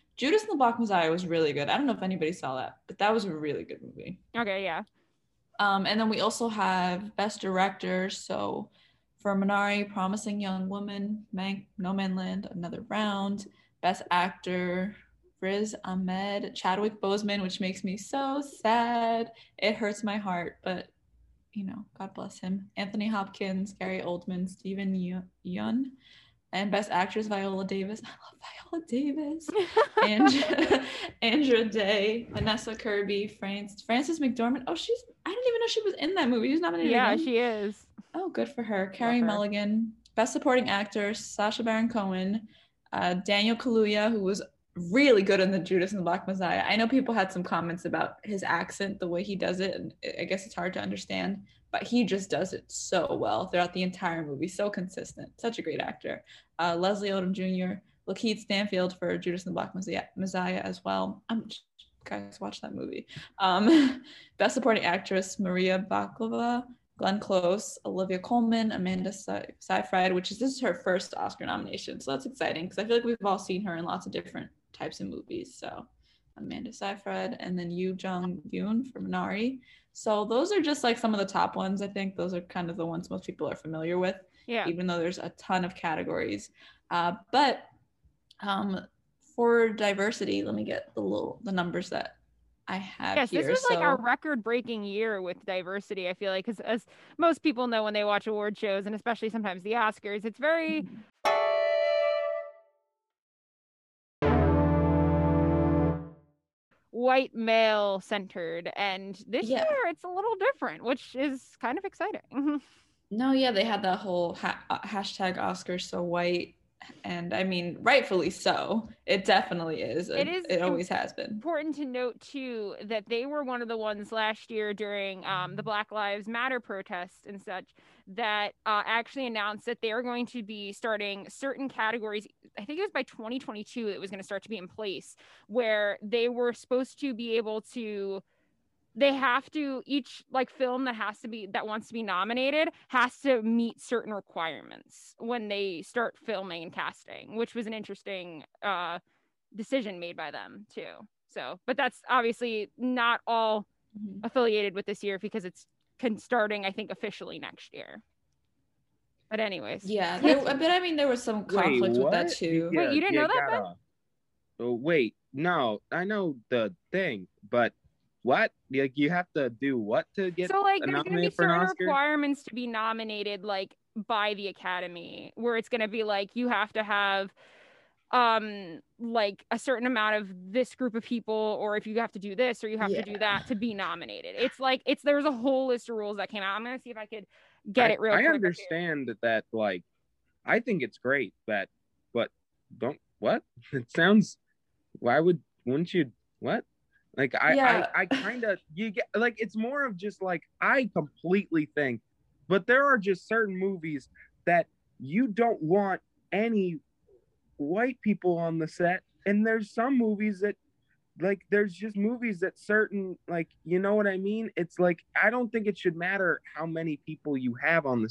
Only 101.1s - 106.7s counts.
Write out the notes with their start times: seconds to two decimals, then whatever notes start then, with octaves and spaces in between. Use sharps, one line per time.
101.25 F#4 G#4 A4 D5 E5
104.22 E2 D3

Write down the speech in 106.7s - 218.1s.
white male centered, and this Yeah. year it's a little different, which is kind of exciting. No, yeah, they had that whole ha- uh, hashtag Oscars so white, and I mean, rightfully so. It definitely is. It is It always has been. important to note too that they were one of the ones last year during um, the Black Lives Matter protests and such that uh, actually announced that they are going to be starting certain categories. I think it was by 2022 it was going to start to be in place where they were supposed to be able to. They have to each like film that has to be that wants to be nominated has to meet certain requirements when they start filming and casting, which was an interesting uh decision made by them too. So, but that's obviously not all Mhm. affiliated with this year because it's con- starting, I think, officially next year. But anyways, Yeah, there, but I mean, there was some conflict with that too. Wait, you didn't know that, Ben? gotta- Oh, wait, no, I know the thing, but what? Like, you have to do what to get so like there's going to be certain requirements to be nominated, like by the Academy, where it's going to be like you have to have um like a certain amount of this group of people or if you have to do this or you have to do that to be nominated it's like it's there's a whole list of rules that came out i'm gonna see if i could get I, it real I quick up here. understand that, like, I think it's great that, but don't what? It sounds. Why would? Wouldn't you? What? Like I, Yeah. I, I kind of you get like it's more of just like I completely think, but there are just certain movies that you don't want any white people on the set, and there's some movies that like there's just movies that certain like you know what i mean? It's like i don't think it should matter how many people you have on the